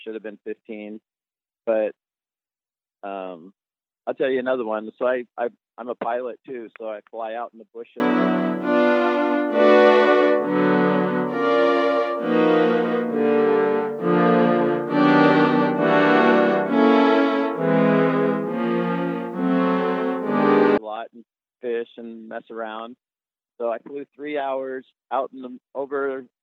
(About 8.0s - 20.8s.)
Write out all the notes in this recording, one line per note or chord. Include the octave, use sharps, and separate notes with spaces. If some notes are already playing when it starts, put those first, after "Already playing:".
Already playing: D3 F#3 B3 E4
B3 D4 F4
A3 D4 F#4 B4 D5
D3 F#3 B3
C#4 F4 A#4 D5
F3 A#3 D#4 F#4 B4
D3 G3 A#3
D3 F3 A#3
D#3 F#3 B3 D4 G4
E3 G3 A#3 D4 F#4
A#3 C#4 E4 A4
E3 G#3 C4
F3 A#3 C#4
F#3 A3 C4
D#3 G#3 B3 D4 G4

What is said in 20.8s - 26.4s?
lot and fish and mess around. So I flew three hours out in the over